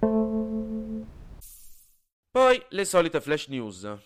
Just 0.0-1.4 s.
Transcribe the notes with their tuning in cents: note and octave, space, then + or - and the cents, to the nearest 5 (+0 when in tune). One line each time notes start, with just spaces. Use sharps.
A3 +0 C5 +0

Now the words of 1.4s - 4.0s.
Poi le solite flash news.